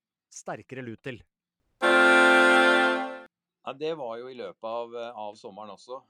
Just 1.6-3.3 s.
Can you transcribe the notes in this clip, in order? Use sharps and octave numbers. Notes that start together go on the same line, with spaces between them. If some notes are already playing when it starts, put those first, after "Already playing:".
A3 C4 F4 D5